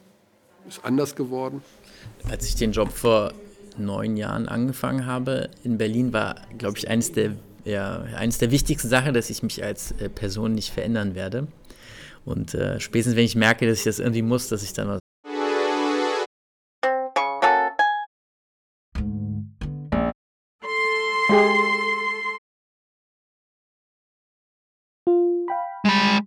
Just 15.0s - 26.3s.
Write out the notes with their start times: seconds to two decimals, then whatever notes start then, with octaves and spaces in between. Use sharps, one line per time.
15.24 D4 F#4 G#4 A4 B4
16.83 C4
17.16 C#3 C#6
17.42 A#3 C#4 F#4 A4
17.79 G#5
18.95 D2 G#2
19.61 D3 B3
19.92 A#1 C#4
20.64 A4 C6
21.29 G#3 G4 G#4
25.07 F4
25.48 F5 G5 B5
25.85 G3 G#3 B5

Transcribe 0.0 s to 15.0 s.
ist anders geworden? Als ich den Job vor neun Jahren angefangen habe in Berlin, war, glaube ich, eines der, ja, eines der wichtigsten Sachen, dass ich mich als äh, Person nicht verändern werde. Und äh, spätestens, wenn ich merke, dass ich das irgendwie muss, dass ich dann was